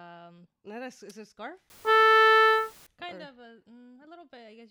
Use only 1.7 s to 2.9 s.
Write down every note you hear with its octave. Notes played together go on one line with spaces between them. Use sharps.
A4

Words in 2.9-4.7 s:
kind Or- of a mm, a little bit, I guess.